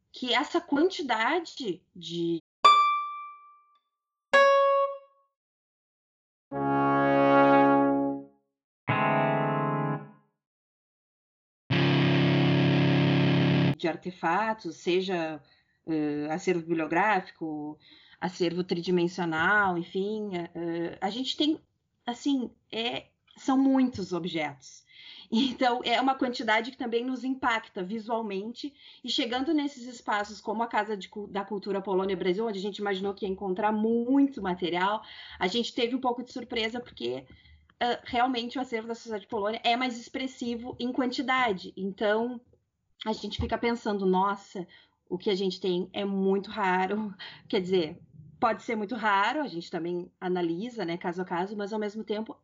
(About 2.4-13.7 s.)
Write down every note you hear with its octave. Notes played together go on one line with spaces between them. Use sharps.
D6
C#5
C#2 C#3 C#4
D3 E3 G#3 A3 C4
C#3 F3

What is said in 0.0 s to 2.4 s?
que essa quantidade de,